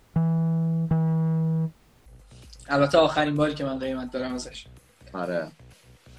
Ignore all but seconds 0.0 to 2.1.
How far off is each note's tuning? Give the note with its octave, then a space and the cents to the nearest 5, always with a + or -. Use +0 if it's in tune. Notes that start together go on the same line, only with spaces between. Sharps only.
E3 -10
E3 -35